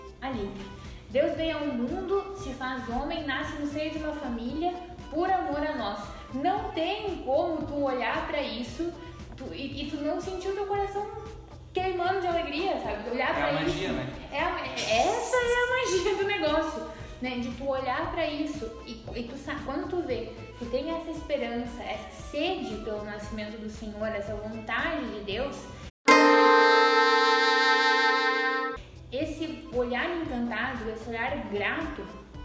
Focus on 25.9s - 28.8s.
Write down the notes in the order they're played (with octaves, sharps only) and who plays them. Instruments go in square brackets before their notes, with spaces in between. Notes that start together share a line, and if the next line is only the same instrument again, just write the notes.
[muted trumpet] C4 [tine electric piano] D4 A#4 [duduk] A4 [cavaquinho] C5 D#5